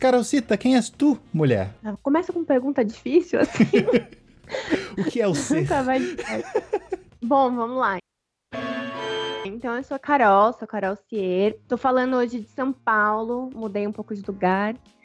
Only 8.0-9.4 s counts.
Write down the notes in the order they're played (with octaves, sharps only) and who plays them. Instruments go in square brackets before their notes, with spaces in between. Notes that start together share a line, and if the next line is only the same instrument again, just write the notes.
[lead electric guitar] B2 [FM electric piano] A#3 C4 E5 [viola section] C#5
[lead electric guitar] C#4 F4 [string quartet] A4 G6 [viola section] B5